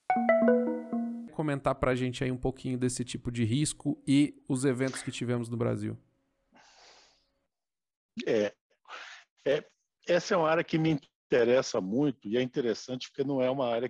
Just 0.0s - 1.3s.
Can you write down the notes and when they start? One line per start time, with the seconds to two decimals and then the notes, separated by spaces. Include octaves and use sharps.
0.10 F#5
0.16 A#3
0.29 E5
0.42 A#3
0.48 B4
0.67 D#4
0.93 A#3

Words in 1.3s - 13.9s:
comentar para a gente aí um pouquinho desse tipo de risco e os eventos que tivemos no Brasil? É, é essa é uma área que me interessa muito e é interessante porque não é uma área